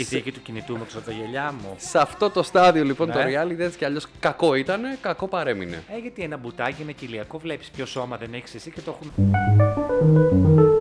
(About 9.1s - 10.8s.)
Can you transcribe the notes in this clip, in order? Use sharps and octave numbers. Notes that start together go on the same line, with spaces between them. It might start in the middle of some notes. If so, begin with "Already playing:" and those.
G2
F#5
G#2
D5
D4
B4
D#3
B4
F#2
D#3
A4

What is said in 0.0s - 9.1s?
και η θήκη του κινητού μου ξέρω τα γελιά μου. Σε αυτό το στάδιο λοιπόν το Ναι. reality έτσι κι αλλιώς κακό ήταν, κακό παρέμεινε. Ε, γιατί ένα μπουτάκι είναι κοιλιακό, βλέπεις ποιο σώμα δεν έχεις εσύ και το έχουν